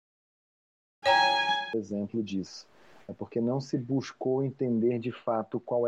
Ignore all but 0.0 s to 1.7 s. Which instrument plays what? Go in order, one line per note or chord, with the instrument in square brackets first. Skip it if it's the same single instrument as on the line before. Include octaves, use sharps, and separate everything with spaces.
[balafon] C#5 G5 A#5 [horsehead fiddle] G#5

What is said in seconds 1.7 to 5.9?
exemplo disso. É porque não se buscou entender de fato qual